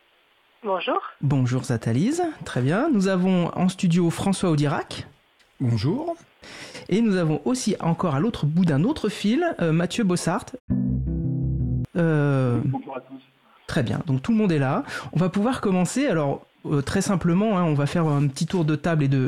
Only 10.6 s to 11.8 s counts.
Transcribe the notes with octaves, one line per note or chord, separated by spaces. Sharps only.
C3 G3 B3
C2
C3 E3
C3
C2
B2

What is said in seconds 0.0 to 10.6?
Bonjour. Bonjour Zatalise, très bien. Nous avons en studio François Audirac. Bonjour. Et nous avons aussi encore à l'autre bout d'un autre fil euh, Mathieu Bossart.